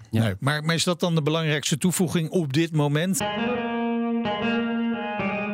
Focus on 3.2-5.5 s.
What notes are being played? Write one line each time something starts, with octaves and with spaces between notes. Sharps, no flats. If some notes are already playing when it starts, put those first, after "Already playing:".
G#3
A#3
B3
A#3
G#3
A#3
A#3
G#3
G3
G#3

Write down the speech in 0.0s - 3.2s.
Ja. Nee, maar, maar is dat dan de belangrijkste toevoeging op dit moment?